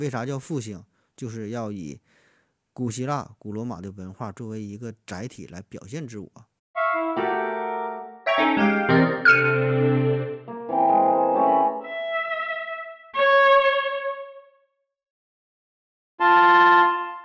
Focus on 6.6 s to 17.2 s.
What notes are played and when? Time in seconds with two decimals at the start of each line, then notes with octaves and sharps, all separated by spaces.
6.76 E5 F5 C#6
6.94 E4
7.16 A3 F#4 G4 A#4 D6
8.26 C#5 E5 G5 A#5 C#6
8.38 C#4 D#4 A4
8.57 G#3 G4 F5 G5
8.89 C3 E3 C4 A#4 D5 D#5
9.25 C3 C4 D4 A4 F6 C#7 D#7
10.48 A#3
10.69 E3 C4 A#4 G5
10.89 G#3
11.06 G#3 C5
11.34 A3 C#4 G4
11.47 A#5 B5
11.84 E5
13.14 C#5
16.20 F4 A5 C6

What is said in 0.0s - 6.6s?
为啥叫复兴？就是要以古希腊、古罗马的文化作为一个载体来表现自我。